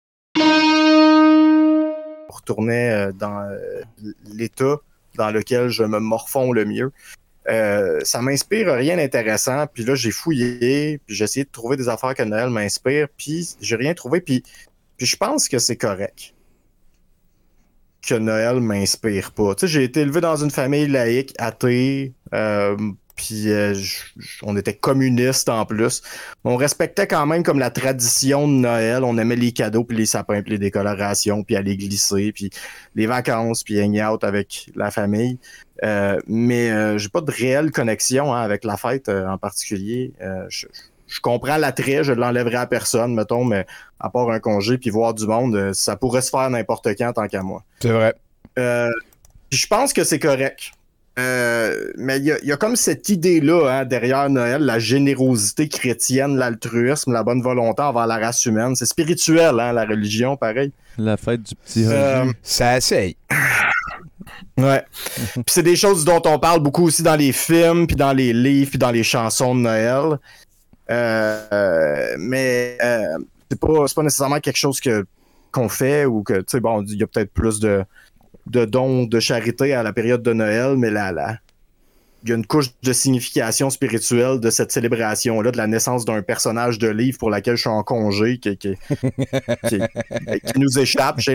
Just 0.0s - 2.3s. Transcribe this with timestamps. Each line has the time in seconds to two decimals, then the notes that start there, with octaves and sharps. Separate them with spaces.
0.36 D#4 D#5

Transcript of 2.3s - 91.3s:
retournait euh, dans euh, l'état dans lequel je me morfonds le mieux. Euh, ça m'inspire rien d'intéressant. Puis là, j'ai fouillé, puis j'ai essayé de trouver des affaires que Noël m'inspire, puis j'ai rien trouvé. Puis, puis je pense que c'est correct que Noël m'inspire pas. Tu sais, j'ai été élevé dans une famille laïque, athée, euh, puis euh, on était communistes en plus. On respectait quand même comme la tradition de Noël. On aimait les cadeaux, puis les sapins, puis les décorations, puis aller glisser, puis les vacances, puis hang out avec la famille. Euh, mais euh, j'ai pas de réelle connexion hein, avec la fête euh, en particulier. Euh, je, je comprends l'attrait, je l'enlèverai à personne, mettons, mais à part un congé puis voir du monde, euh, ça pourrait se faire n'importe quand tant qu'à moi. C'est vrai. Euh, puis je pense que c'est correct. Euh, mais il y a, il y a comme cette idée-là hein, derrière Noël, la générosité chrétienne, l'altruisme, la bonne volonté envers la race humaine. C'est spirituel, hein, la religion, pareil. La fête du petit Euh. Ça essaye. Ouais. puis c'est des choses dont on parle beaucoup aussi dans les films, puis dans les livres, puis dans les chansons de Noël. Euh, euh, mais euh, c'est pas pas nécessairement quelque chose que qu'on fait ou que tu sais bon il y a peut-être plus de de dons de charité à la période de Noël, mais là là il y a une couche de signification spirituelle de cette célébration-là, de la naissance d'un personnage de livre pour laquelle je suis en congé, qui, qui, qui, qui nous échappe, j'ai